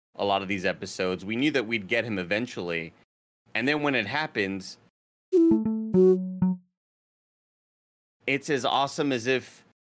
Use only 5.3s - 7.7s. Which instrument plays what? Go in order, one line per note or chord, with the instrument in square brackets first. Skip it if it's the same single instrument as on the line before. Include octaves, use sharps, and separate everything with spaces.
[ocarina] F#4
E4
[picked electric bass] A3
A3
[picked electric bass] F#3 [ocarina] F#4
[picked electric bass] F#3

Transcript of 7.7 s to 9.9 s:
it's as awesome as if